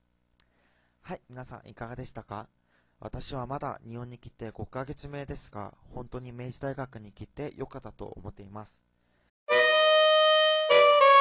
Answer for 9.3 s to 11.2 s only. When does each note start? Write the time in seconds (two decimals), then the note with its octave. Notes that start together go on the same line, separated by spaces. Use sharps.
9.51 B4 D#5
10.70 B4 D5
11.01 C#5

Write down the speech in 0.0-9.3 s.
はい、皆さんいかがでしたか？私はまだ日本に来て5ヶ月目ですが、本当に明治大学に来てよかったと思っています。